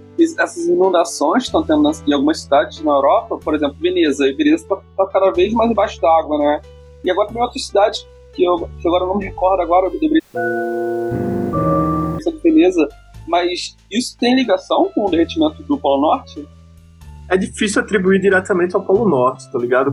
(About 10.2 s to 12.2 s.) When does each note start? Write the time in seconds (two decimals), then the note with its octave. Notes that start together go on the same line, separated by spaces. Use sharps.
10.35 A#2 B4 F5 F#6
11.11 A#1 G2 B2
11.53 D#2 A#2 D#3 E3 C#5 D6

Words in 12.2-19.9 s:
de beleza, mas isso tem ligação com o derretimento do Polo Norte? É difícil atribuir diretamente ao Polo Norte, tá ligado?